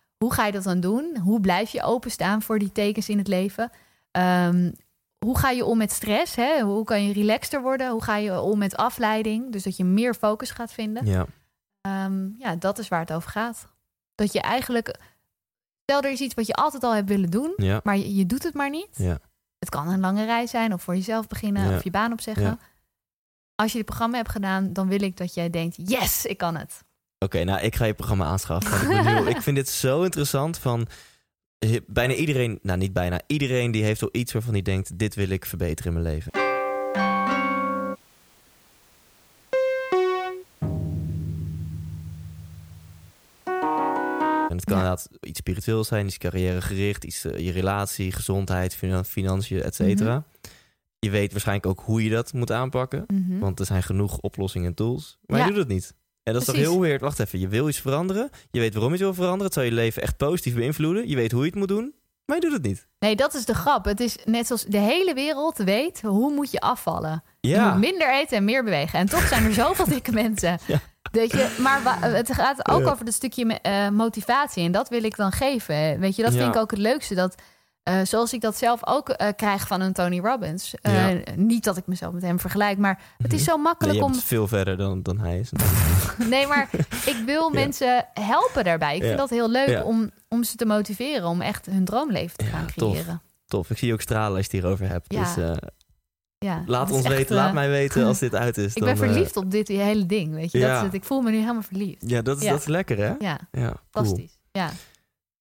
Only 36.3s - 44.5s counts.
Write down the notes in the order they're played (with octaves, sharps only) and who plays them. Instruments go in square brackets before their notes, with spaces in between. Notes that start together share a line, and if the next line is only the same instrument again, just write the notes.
[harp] D4 G4 C5 D6
G2 G5 C#6
C4 C#4 C#5
[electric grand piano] C5
F#4
[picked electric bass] G#1 E2 G2 D#3
[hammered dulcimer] F#4
D#3
C#4
B4
D#4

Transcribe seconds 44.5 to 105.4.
En het kan Ja. inderdaad iets spiritueels zijn, iets carrièregericht... iets eh, je relatie, gezondheid, finan- financiën, et cetera. Mhm. Je weet waarschijnlijk ook hoe je dat moet aanpakken. Mhm. Want er zijn genoeg oplossingen en tools. Maar Ja. je doet het niet. En dat is toch heel weird. Wacht even, je wil iets veranderen. Je weet waarom je het wil veranderen. Het zal je leven echt positief beïnvloeden. Je weet hoe je het moet doen. Maar je doet het niet. Nee, dat is de grap. Het is net zoals de hele wereld weet hoe moet je afvallen. Je Ja, moet minder eten en meer bewegen. En toch zijn er zoveel dikke mensen. Ja. Weet je, maar het gaat ook over dat stukje eh, motivatie. En dat wil ik dan geven. Weet je, dat Ja. vind ik ook het leukste. Dat, eh, zoals ik dat zelf ook eh, krijg van een Tony Robbins. Eh, Ja. Niet dat ik mezelf met hem vergelijk, maar het is zo nee, makkelijk je om. bent veel verder dan, dan hij is. Nee, maar ik wil Ja. mensen helpen daarbij. Ik vind dat heel leuk om, om ze te motiveren om echt hun droomleven te gaan tof. creëren. Tof. Ik zie je ook stralen als je het hierover hebt. Ja. Dus Ja, laat ons weten, laat mij weten als dit uit is. Ik Dan, ben verliefd op dit hele ding, weet je. Dat Ja. is het. Ik voel me nu helemaal verliefd. ja, dat is, dat is lekker hè? Ja, Ja, cool. fantastisch. Ja.